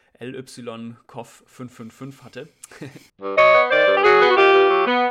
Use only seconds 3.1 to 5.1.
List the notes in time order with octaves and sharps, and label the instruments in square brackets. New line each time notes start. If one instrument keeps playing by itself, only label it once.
[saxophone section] G2
F#3 C#5 D#5
B3
D#3 C5 D5
G2
G4
F#3 F#4 G#4
B3
F#4
D#3 F4 G4
G2
F#3
B3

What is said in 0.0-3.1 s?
LY-CoV555 hatte